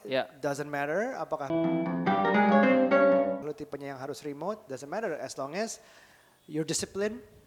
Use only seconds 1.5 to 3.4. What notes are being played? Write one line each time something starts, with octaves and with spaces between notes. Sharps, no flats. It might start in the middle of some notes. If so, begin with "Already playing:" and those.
Already playing: E3 E4
F2
F2
G2 G3 G4
G3 A#4
G#3 G#4
G2 C#5
C4 C5
G2
G2 C#4 C#5
G2